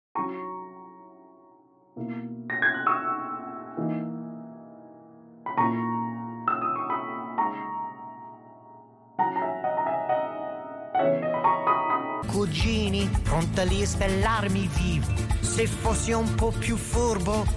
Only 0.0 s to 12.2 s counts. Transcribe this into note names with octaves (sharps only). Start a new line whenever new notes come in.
F#3 C#4 E4 A#5 C#6
B2 A#3 E4
A#6
G#6
F#6
C#6 E6
E3 A#3 D#4
B5
A#2 A#3 E4 A#5 C#6
E6
D#6
C#6
B5 D#6
C#3 G#3 D#4 A#5 C#6
F#3 C#4 E4 F#5 A#5
A#5
E5 G#5
D#5 F#5
A#5
E5 G#5
D#5 F#5
F#5
C#3 E3 B3 C#5 E5
D#5
B5
A#5 C#6
B5 D#6
B5 D#6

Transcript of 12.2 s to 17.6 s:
cugini pronta lì a spellarmi vivo. Se fossi un po' più furbo